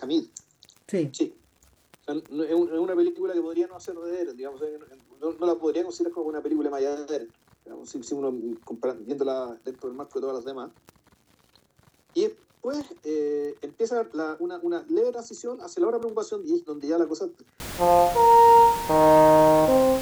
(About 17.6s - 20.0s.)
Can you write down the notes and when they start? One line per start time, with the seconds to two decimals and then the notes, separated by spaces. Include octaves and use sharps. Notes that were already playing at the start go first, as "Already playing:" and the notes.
17.80 F3
18.16 A#4
18.90 D#3
19.68 C4